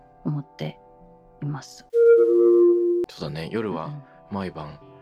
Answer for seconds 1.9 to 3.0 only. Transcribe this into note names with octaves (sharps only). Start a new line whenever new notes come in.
A#4
A#4
F4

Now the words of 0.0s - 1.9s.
思っています。